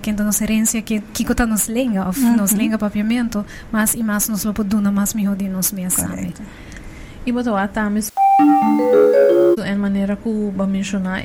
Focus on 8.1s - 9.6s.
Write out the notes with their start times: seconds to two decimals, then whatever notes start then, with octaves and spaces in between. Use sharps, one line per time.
8.17 G5
8.39 D4
8.62 A3
8.79 B4
8.93 G#4
9.14 C#5
9.29 F4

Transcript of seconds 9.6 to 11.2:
em maneira que o mencionar